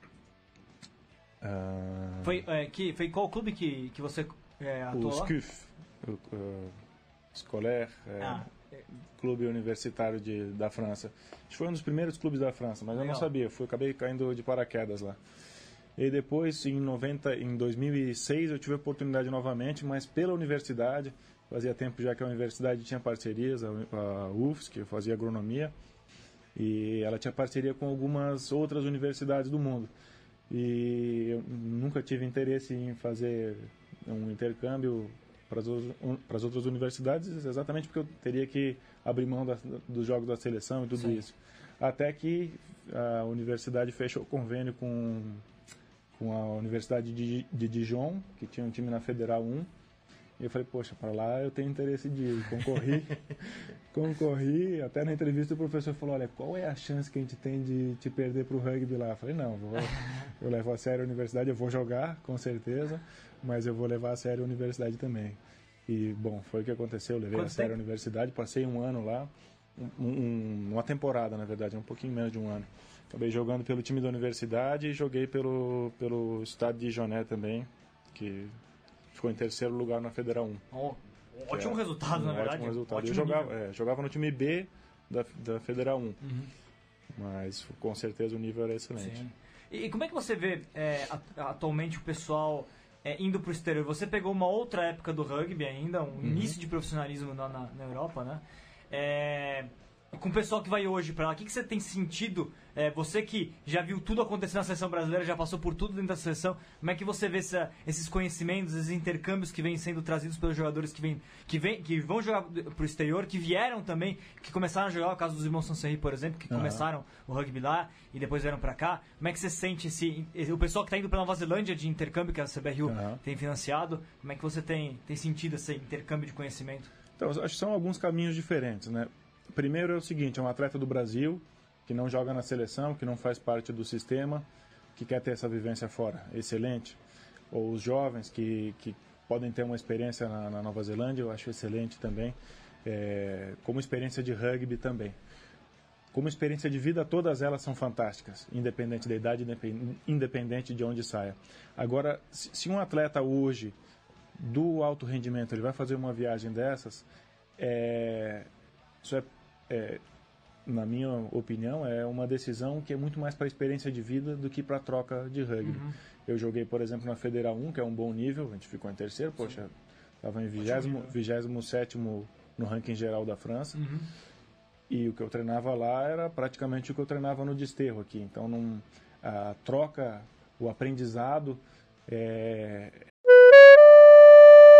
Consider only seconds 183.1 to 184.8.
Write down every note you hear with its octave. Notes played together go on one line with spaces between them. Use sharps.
B4
C#5
D5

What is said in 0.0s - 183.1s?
Uh... Foi, é, que, foi qual clube que, que você é, atuou O SCUF, o, uh, Scolaire, é, ah. clube universitário de, da França. Acho que foi um dos primeiros clubes da França, mas Legal. eu não sabia, fui, acabei caindo de paraquedas lá. E depois, em, 90, em 2006, eu tive a oportunidade novamente, mas pela universidade, fazia tempo já que a universidade tinha parcerias, a, UFS, que eu fazia agronomia, e ela tinha parceria com algumas outras universidades do mundo. E eu nunca tive interesse em fazer um intercâmbio para as, para as outras universidades, exatamente porque eu teria que abrir mão da, dos jogos da seleção e tudo Sim. isso. Até que a universidade fechou convênio com, com a Universidade de, de Dijon, que tinha um time na Federal 1, e eu falei, poxa, para lá eu tenho interesse de ir. Concorri, concorri. Até na entrevista o professor falou, olha, qual é a chance que a gente tem de te perder para o rugby lá? Eu falei, não, vou, eu levo a sério a universidade, eu vou jogar, com certeza, mas eu vou levar a sério a universidade também. E, bom, foi o que aconteceu. Eu levei Quanto a sério tempo? a universidade, passei um ano lá, um, um, uma temporada, na verdade, um pouquinho menos de um ano. Acabei jogando pelo time da universidade e joguei pelo, pelo estado de Joné também, que ficou em terceiro lugar na Federal 1. Oh, ótimo é, resultado, um na verdade. Ótimo resultado. Ótimo eu jogava, é, jogava no time B da, da Federal 1. Uhum. Mas com certeza o nível era excelente. Sim. E, como é que você vê é, atualmente o pessoal é, indo para o exterior? Você pegou uma outra época do rugby ainda, um uhum. início de profissionalismo na, na, na Europa, né? É, com o pessoal que vai hoje para lá, o que, que você tem sentido? É, você que já viu tudo acontecer na seleção brasileira, já passou por tudo dentro da seleção, como é que você vê essa, esses conhecimentos, esses intercâmbios que vêm sendo trazidos pelos jogadores que, vem, que, vem, que vão jogar para o exterior, que vieram também, que começaram a jogar, o caso dos irmãos Sanserri, por exemplo, que uhum. começaram o rugby lá e depois vieram para cá. Como é que você sente esse, o pessoal que está indo para Nova Zelândia de intercâmbio, que a CBRU uhum. tem financiado, como é que você tem, tem sentido esse intercâmbio de conhecimento? Então, acho que são alguns caminhos diferentes, né? Primeiro é o seguinte, é um atleta do Brasil que não joga na seleção, que não faz parte do sistema, que quer ter essa vivência fora. Excelente. Ou os jovens que, que podem ter uma experiência na, na Nova Zelândia, eu acho excelente também. É, como experiência de rugby também. Como experiência de vida, todas elas são fantásticas, independente da idade, independente de onde saia. Agora, se um atleta hoje do alto rendimento ele vai fazer uma viagem dessas, é, isso é é, na minha opinião, é uma decisão que é muito mais para experiência de vida do que para troca de rugby. Uhum. Eu joguei, por exemplo, na Federal 1, que é um bom nível, a gente ficou em terceiro, poxa, estava em 27 no ranking geral da França. Uhum. E o que eu treinava lá era praticamente o que eu treinava no desterro aqui. Então, não, a troca, o aprendizado é,